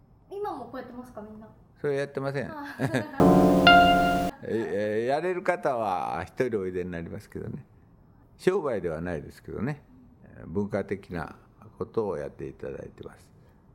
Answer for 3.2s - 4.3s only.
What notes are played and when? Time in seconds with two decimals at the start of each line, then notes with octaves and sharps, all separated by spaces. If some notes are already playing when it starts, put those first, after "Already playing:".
Already playing: F#2 D3 F3
3.67 F5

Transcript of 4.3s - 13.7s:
やれる方は一人おいでになりますけどね。商売ではないですけどね。文化的なことをやっていただいてます。